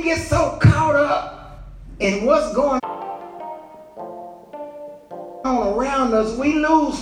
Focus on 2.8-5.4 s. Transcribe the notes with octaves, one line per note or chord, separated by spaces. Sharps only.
G2 F3 A4
G4
F4
D#4
A2 F3
D4
G2 F3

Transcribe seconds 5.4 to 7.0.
on around us, we lose